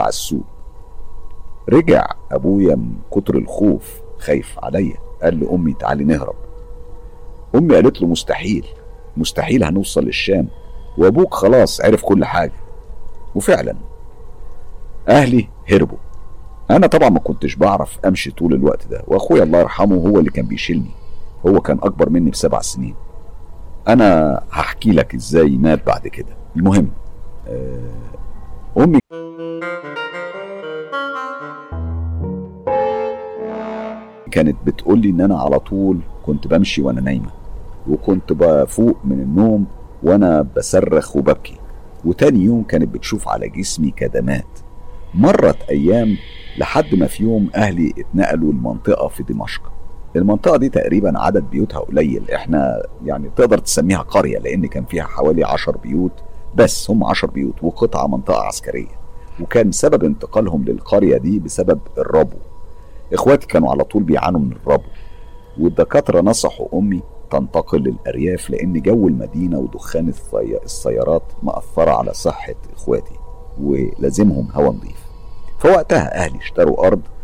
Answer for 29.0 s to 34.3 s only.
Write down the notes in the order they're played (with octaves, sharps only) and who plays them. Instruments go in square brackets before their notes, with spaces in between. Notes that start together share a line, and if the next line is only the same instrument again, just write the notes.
[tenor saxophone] E3
E3
F3
D3
A#4
F3
G3
D#3
C#4
C4
D3
[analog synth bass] E2
[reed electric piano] D3 F#3 A#4
[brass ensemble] A#3 A4 [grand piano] C5 G#5
[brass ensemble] B1 A3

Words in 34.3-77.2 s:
كانت بتقول لي إن أنا على طول كنت بمشي وأنا نايمة وكنت بفوق من النوم وأنا بصرخ وببكي. وتاني يوم كانت بتشوف على جسمي كدمات. مرت أيام لحد ما في يوم أهلي اتنقلوا لمنطقه في دمشق. المنطقة دي تقريبا عدد بيوتها قليل. إحنا يعني تقدر تسميها قرية لأن كان فيها حوالي عشر بيوت بس هم عشر بيوت وقطعة منطقة عسكرية. وكان سبب انتقالهم للقرية دي بسبب الربو. إخواتي كانوا على طول بيعانوا من الربو. والدكاترة نصحوا أمي تنتقل للأرياف لأن جو المدينة ودخان السيارات مأثرة على صحة إخواتي ولازمهم هوا نظيف. فوقتها أهلي اشتروا أرض